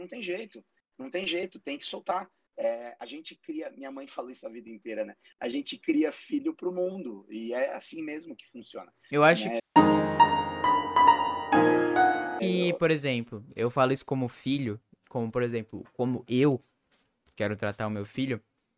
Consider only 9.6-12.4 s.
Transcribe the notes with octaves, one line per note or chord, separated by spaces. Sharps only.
F2 D#3 G#3 D#4 A#5
A#5
B5
B5
A#5
A#2 F3 A#3 D#4 G#5
F#5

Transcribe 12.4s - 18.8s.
que, eu... por exemplo, eu falo isso como filho, como por exemplo, como eu quero tratar o meu filho,